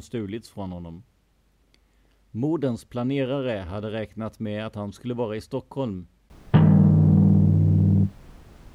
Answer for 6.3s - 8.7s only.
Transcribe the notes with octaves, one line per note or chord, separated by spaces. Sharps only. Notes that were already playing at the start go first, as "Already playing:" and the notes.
G2 D#3 G3 A3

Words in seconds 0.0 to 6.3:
stulits från honom. Mordens planerare hade räknat med att han skulle vara i Stockholm,